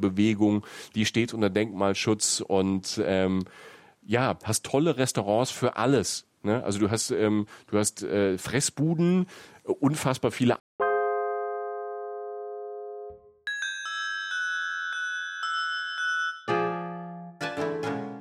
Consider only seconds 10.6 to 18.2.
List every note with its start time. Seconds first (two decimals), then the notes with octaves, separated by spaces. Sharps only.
10.80 G#4 C5 F5 C6 D#6 G6
13.47 G#6
13.62 G6
13.85 E6
14.31 F#6
14.93 F#6
15.43 E6
15.98 F#6
16.48 F3 G#4 D5
17.41 F4 B4 D5 G#5 A5
17.57 D3 E3 G#3 A3 E4
17.83 B2 G#3 A#3 B3 C#4 G#4